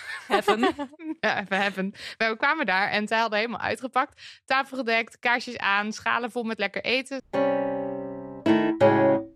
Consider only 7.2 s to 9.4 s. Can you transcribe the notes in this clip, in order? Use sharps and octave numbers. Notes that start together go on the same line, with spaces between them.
C3 G3 C#4
D#3 A3 D#4 E4
A2 C#3 G#3 C#4 F#4 G4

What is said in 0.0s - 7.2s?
Heaven. Ja, we hebben. We kwamen daar en zij hadden helemaal uitgepakt. Tafel gedekt, kaarsjes aan, schalen vol met lekker eten.